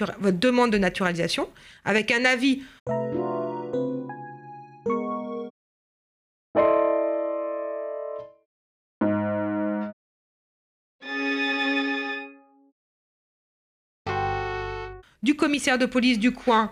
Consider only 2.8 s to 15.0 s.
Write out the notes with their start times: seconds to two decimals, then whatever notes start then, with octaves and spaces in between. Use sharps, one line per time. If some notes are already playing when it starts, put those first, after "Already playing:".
2.87 C3 A3 B4 E5 A#5
3.12 D4 F4 F#4
3.73 C#3 C4 B4
4.09 G#5
4.86 G#3 B3 A#4 C#6
6.55 E4 A4 D5 D#5 C6
9.01 G#2
11.06 C#4 G#4 D#6 A6
14.07 G1 F#4 G4 A4 C5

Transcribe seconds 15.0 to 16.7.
du commissaire de police du coin.